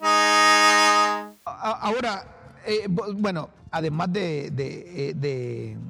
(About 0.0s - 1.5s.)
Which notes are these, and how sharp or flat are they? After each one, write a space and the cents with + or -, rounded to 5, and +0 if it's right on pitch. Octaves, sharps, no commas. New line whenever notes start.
G#3 +0 D#4 +0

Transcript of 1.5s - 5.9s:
Ahora, eh, bueno, además de, de, eh,